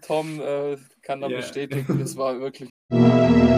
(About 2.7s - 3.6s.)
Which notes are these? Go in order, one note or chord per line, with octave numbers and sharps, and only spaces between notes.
E2 B2 A#3 E5